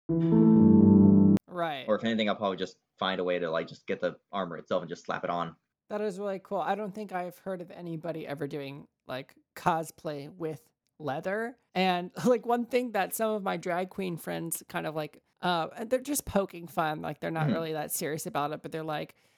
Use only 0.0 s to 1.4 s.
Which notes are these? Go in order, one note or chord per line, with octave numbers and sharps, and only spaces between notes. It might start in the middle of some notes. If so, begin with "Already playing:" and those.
E3
A3
G2
G2
E3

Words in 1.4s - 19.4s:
Right. Or if anything, I'll probably just find a way to like just get the armor itself and just slap it on. That is really cool. I don't think I've heard of anybody ever doing like cosplay with leather. And like one thing that some of my drag queen friends kind of like, uh, they're just poking fun. Like they're not mm-hmm. really that serious about it, but they're like,